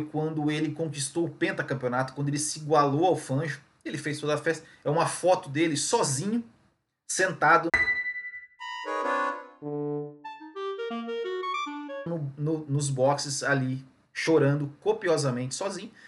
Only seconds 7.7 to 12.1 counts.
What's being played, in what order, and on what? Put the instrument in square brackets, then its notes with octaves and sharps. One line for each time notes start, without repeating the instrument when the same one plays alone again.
[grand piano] B6
[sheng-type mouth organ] A#5 B5
D#4 G#4 A#4 B4 C#5
C4 D4 F4 B4 C#5
[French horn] D3
[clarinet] A5
D#4
G4
A#4
A#3
A#4
F#4
C#6
D6
D4
C#5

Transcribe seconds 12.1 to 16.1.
no, no, nos boxes ali, chorando copiosamente sozinho,